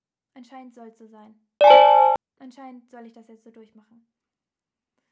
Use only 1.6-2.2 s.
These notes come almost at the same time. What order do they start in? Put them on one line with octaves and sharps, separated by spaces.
D5 G#5 A5 C5